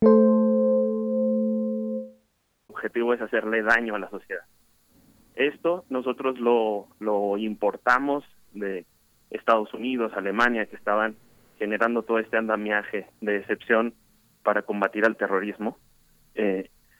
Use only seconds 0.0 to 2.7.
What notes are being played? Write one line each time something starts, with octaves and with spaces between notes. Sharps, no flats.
A3 A4 C5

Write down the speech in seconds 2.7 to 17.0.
objetivo es hacerle daño a la sociedad. Esto nosotros lo importamos de Estados Unidos, Alemania, que estaban generando todo este andamiaje de excepción para combatir al terrorismo. Eh,